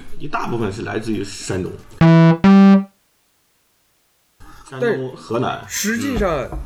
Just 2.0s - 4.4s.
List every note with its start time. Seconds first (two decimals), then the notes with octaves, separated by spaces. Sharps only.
2.01 E3
2.44 G3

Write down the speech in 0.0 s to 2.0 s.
一大部分是来自于山东、